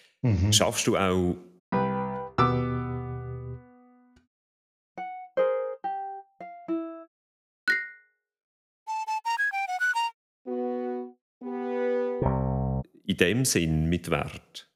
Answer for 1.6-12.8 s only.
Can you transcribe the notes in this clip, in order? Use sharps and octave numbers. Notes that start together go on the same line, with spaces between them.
C2 B4 G5 B5
D#2 B2 B3 G4 D6 E6
F#5
G#4 A#4 C5
G4
F5
E4
F#6 A#6 C7
A5
A5
A#5
G#6
G5
F#5
F#6
A#5
B3 F#4
B3 G4 B4
C2 C3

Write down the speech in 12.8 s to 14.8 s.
in dem Sinn mit Wert?